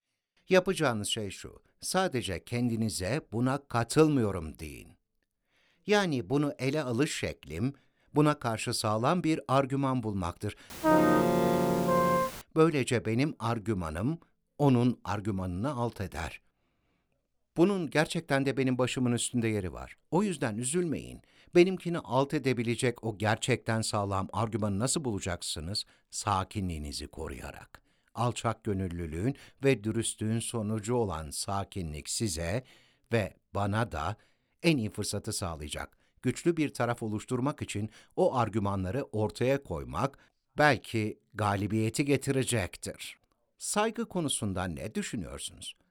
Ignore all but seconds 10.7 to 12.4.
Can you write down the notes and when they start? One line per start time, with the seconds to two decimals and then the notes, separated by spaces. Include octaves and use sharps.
10.84 F#2 C#3 F3 A#3 D#4
11.88 C5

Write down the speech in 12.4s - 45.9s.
Böylece benim argümanım, onun argümanını alt eder. Bunun gerçekten de benim başımın üstünde yeri var. O yüzden üzülmeyin. Benimkini alt edebilecek o gerçekten sağlam argümanı nasıl bulacaksınız? Sakinliğinizi koruyarak. Alçak gönüllülüğün ve dürüstlüğün sonucu olan sakinlik size ve bana da en iyi fırsatı sağlayacak. Güçlü bir taraf oluşturmak için o argümanları ortaya koymak belki galibiyeti getirecektir. Saygı konusunda ne düşünüyorsunuz?